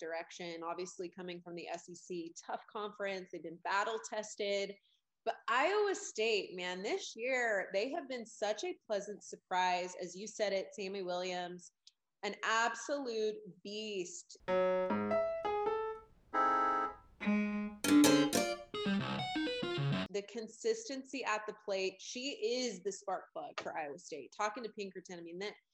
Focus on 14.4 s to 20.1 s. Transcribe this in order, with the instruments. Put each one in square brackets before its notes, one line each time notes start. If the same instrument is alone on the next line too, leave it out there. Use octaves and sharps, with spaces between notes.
[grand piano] F#3
G#2
E5
G#4
A4
[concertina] C4 D#4 E4 G#4 A4
[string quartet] G#3
[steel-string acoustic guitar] D3 C#4
D3 C#4 G#4 C5
F4 C5 D5
[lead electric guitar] G#4
G3
C2
F#5
D#4
B4
F4
C#3
F#2